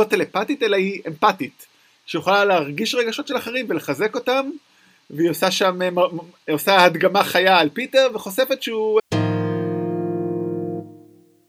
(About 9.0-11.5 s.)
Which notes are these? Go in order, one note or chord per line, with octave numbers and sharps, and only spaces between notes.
A2 D#3 F3 A#3 F4